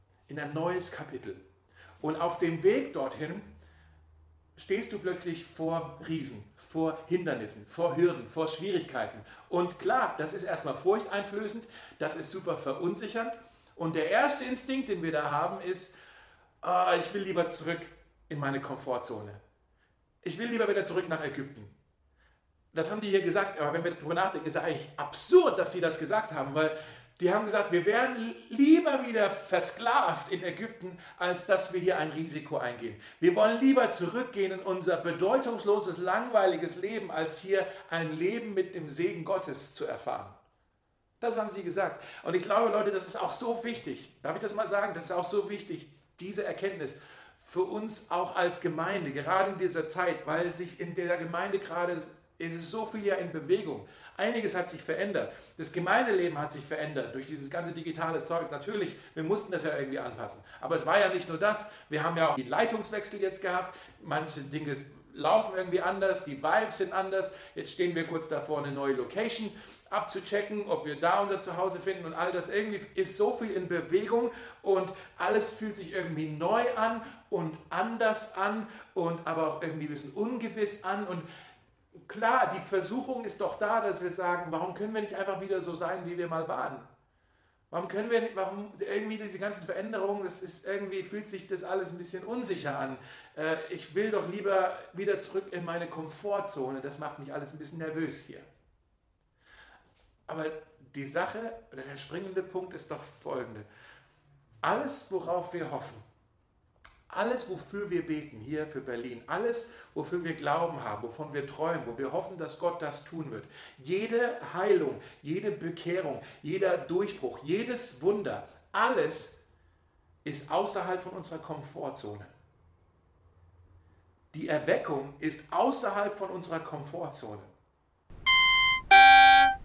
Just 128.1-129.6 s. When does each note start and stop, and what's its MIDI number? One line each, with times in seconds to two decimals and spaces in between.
128.27 128.76 84
128.92 129.44 61
128.92 129.50 79